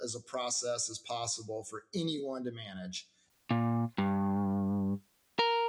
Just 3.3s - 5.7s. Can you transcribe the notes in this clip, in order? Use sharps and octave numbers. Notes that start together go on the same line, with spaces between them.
A#2
G2
A#4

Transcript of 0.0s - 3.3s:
as a process as possible for anyone to manage?